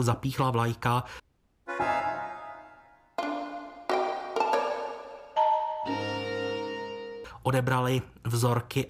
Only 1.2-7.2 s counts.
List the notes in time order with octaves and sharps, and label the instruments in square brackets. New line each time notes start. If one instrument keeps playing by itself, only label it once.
[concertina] C#4 F4 B4
[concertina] D#4 E5 F5 [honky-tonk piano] G#5
[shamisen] D4 F4
F#4 D#5 G5
A#4 A5
C#5 D5
[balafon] D#5 A5 A#5
[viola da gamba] G#2 A#4 [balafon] C#4